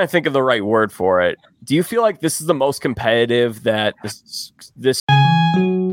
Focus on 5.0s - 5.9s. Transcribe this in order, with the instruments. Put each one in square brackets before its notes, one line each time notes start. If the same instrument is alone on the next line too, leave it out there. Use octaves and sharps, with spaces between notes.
[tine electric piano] C#3 [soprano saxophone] G#5
[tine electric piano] E3
F#3 F#4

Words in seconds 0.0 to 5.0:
to think of the right word for it. Do you feel like this is the most competitive that this this